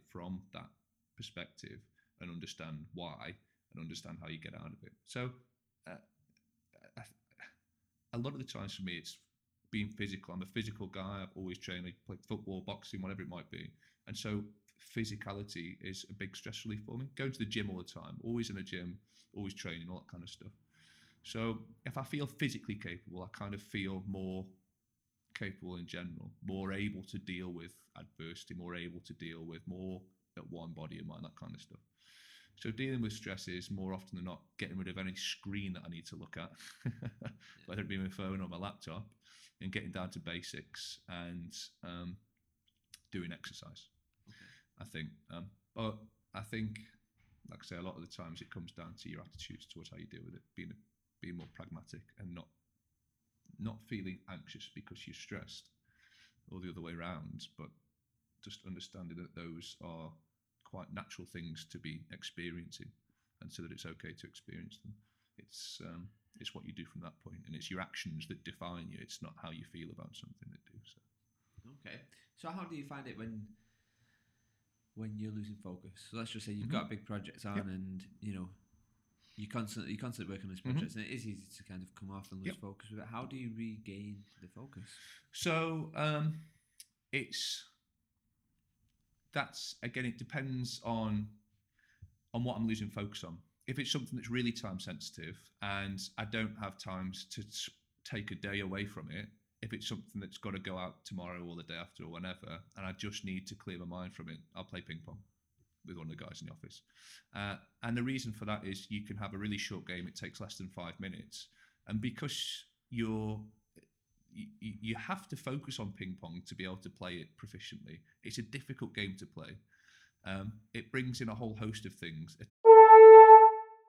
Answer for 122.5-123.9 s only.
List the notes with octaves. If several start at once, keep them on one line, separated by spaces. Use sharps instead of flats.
A4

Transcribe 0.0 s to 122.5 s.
from that perspective and understand why and understand how you get out of it. So, uh, I, a lot of the times for me, it's being physical. I'm a physical guy. I've always trained, I played football, boxing, whatever it might be. And so, physicality is a big stress relief for me. Going to the gym all the time, always in a gym, always training, all that kind of stuff. So, if I feel physically capable, I kind of feel more capable in general, more able to deal with adversity, more able to deal with more at one body and mind, that kind of stuff. So dealing with stress is more often than not getting rid of any screen that I need to look at, whether it be my phone or my laptop, and getting down to basics and um, doing exercise. I think, um, but I think, like I say, a lot of the times it comes down to your attitudes towards how you deal with it, being being more pragmatic and not not feeling anxious because you're stressed, or the other way around, but just understanding that those are quite natural things to be experiencing, and so that it's okay to experience them. It's um, it's what you do from that point, and it's your actions that define you. It's not how you feel about something that do. So Okay. So how do you find it when when you're losing focus? So let's just say you've got big projects on, Mm-hmm. Yep. and you know you constantly you constantly work on these Mhm. projects, and it is easy to kind of come off and lose Yep. focus But. How do you regain the focus? So um, it's that's again it depends on on what I'm losing focus on. If it's something that's really time sensitive and I don't have times to s- take a day away from it, if it's something that's got to go out tomorrow or the day after or whenever, and I just need to clear my mind from it, I'll play ping pong with one of the guys in the office. Uh, and the reason for that is you can have a really short game; it takes less than five minutes, and because you're you, have to focus on ping pong to be able to play it proficiently. It's a difficult game to play. Um, it brings in a whole host of things.